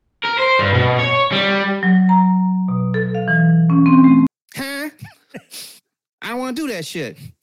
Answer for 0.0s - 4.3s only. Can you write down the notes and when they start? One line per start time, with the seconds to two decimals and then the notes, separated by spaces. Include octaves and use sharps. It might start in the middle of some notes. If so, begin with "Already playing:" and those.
0.24 A#4
0.39 C5
0.59 G2
0.74 B2
1.00 C#5
1.33 G3
1.83 F#3
2.09 A#5
2.68 B2
2.94 A4
3.15 F5
3.28 E3
3.70 C#4
3.86 C4
4.04 A3